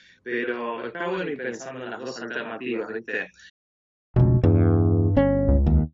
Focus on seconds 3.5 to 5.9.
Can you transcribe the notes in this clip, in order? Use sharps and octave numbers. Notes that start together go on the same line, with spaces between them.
F1 C#2 B2
E2 G2
G1 C#4
C#2
D#2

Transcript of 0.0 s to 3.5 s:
Pero está bueno ir pensando en las dos alternativas, ¿viste?